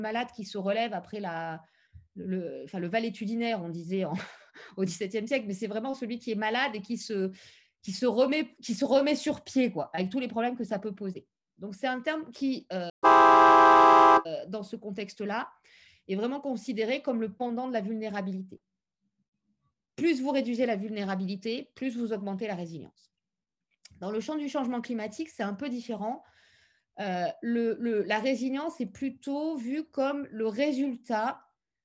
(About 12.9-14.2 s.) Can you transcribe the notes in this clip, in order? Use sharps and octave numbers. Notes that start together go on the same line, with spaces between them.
E4 G4 G#4 C5